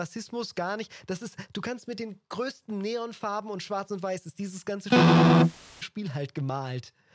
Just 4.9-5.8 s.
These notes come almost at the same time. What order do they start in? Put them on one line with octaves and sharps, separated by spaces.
B3 F3 E3